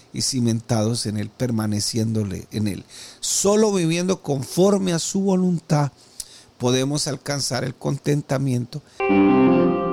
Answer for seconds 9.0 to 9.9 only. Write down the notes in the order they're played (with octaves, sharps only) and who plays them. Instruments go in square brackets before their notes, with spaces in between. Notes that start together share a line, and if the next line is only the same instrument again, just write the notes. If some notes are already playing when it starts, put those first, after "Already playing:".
Already playing: [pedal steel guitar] G4 C5
[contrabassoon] G2
C3
F3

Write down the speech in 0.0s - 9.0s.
y cimentados en Él, permaneciéndole en Él. Solo viviendo conforme a su voluntad podemos alcanzar el contentamiento